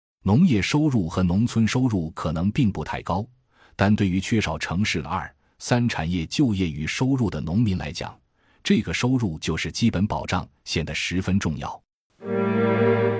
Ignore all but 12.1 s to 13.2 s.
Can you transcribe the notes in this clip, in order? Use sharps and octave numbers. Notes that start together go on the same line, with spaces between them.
A2 G3 A#3